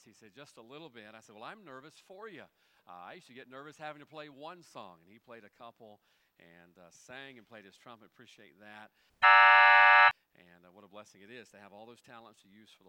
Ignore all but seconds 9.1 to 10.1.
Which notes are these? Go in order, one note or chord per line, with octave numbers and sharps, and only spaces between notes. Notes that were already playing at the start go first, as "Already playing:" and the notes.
D5 F#5 G#5 A#5 C6 E6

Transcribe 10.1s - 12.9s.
And uh, what a blessing it is to have all those talents to use for